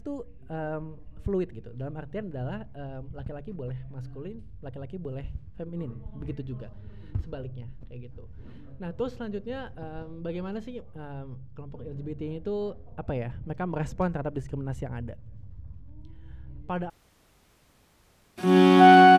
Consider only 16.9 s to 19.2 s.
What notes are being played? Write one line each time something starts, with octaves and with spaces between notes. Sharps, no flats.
F#3 C#4
F#5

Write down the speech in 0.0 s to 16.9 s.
tuh em, fluid gitu. Dalam artian adalah em, laki-laki boleh maskulin laki-laki boleh feminin. Begitu juga sebaliknya kayak gitu. Nah terus selanjutnya em, bagaimana sih em, kelompok LGBT ini tuh apa ya mereka merespon terhadap diskriminasi yang ada? Pada